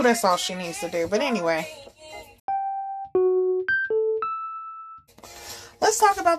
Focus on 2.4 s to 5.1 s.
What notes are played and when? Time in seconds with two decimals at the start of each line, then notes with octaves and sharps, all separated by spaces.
2.48 G5
3.15 F#4
3.68 G6
3.90 A4
4.22 E6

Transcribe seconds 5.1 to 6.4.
Let's talk about